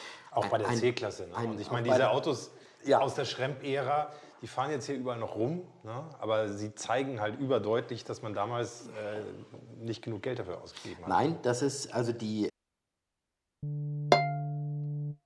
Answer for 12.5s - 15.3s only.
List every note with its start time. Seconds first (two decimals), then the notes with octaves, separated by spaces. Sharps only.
13.63 D3
14.12 F5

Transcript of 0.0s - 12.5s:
Auch bei der C-Klasse. Ne? Und ich meine, diese Autos, ja. aus der Schremp-Ära. Die fahren jetzt hier überall noch rum, ne? aber sie zeigen halt überdeutlich, dass man damals äh, nicht genug Geld dafür ausgegeben hat. Nein, das ist also die.